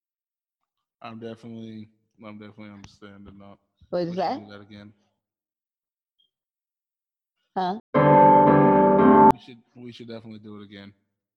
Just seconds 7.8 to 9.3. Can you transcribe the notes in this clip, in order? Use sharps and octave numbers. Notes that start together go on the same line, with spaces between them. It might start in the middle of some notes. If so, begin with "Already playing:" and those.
E2 D3 G3 C5
E2 D3 G3
G2 E3 A3 C4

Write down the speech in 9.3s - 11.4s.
We should, we should definitely do it again.